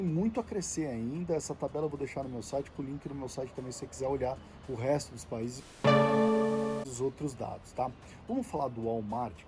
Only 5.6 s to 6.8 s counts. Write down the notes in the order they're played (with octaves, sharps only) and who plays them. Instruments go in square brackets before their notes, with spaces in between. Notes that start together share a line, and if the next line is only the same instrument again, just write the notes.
[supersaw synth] C#3 D5 [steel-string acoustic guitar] A3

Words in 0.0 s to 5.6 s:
muito a crescer ainda. Essa tabela eu vou deixar no meu site, com o link no meu site também se você quiser olhar o resto dos países